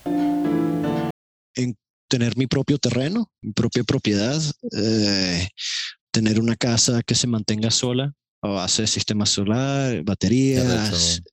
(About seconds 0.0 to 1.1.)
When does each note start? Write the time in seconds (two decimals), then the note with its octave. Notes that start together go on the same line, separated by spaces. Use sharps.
0.06 F3 D4 F4
0.44 E3 A3 E4
0.83 D3 A#3 D4